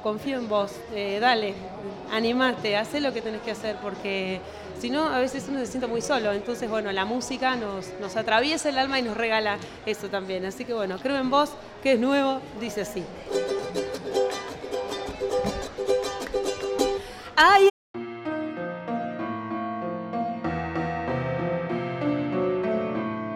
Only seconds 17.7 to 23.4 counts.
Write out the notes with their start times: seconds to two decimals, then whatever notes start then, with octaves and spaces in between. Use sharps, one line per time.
17.94 A#2
18.25 D#4
18.57 F3
18.88 A#3
19.19 A2
19.50 A2
19.82 F3
20.13 A#3
20.44 E2
20.76 E2
21.07 C3
21.39 F3
21.69 A#2
22.01 D4
22.32 F#3
22.63 A3
22.95 A2